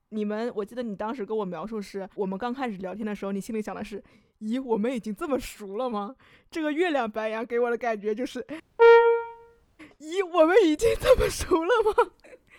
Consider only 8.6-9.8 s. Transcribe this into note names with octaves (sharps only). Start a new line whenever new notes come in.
A#4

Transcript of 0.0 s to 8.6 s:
你们，我记得你当时跟我描述是，我们刚开始聊天的时候，你心里想的是，咦，我们已经这么熟了吗？这个月亮白羊给我的感觉就是，